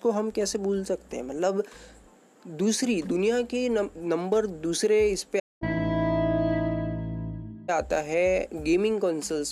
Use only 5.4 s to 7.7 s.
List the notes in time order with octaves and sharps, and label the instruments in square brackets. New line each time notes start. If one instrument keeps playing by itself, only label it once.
[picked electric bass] A1 [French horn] D#4 [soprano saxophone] E4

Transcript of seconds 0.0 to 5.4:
को हम कैसे भूल सकते हैं? मतलब दूसरी, दुनिया के नंबर दूसरे इस पे